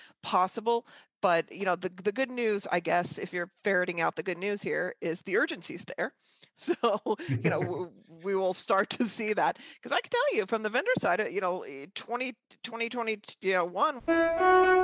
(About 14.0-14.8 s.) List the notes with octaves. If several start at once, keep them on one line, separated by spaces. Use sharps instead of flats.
E4
F#4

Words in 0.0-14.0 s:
possible. But you know, the, the good news, I guess, if you're ferreting out the good news here, is the urgency's there. So, you know, we, we will start to see that. Because I can tell you from the vendor side, uh, you know, eh, 20, 2021